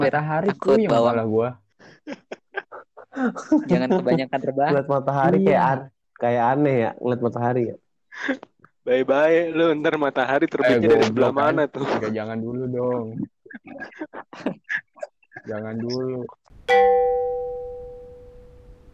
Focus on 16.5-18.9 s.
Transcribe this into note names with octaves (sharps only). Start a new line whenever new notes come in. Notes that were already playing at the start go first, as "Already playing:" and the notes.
B4 G5 B6